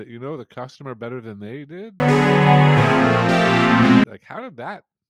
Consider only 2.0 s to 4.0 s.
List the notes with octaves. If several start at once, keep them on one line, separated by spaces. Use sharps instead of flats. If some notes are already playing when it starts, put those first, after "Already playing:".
Already playing: D3 F#3 B3
G#4
A#2 F3 A3 C4
G4
B2 G#3 C4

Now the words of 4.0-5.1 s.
Like, how did that